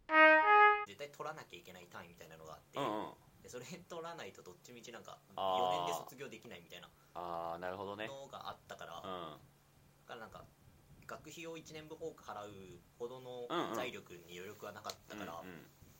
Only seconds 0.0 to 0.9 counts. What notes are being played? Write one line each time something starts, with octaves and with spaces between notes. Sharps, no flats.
D#4
G#4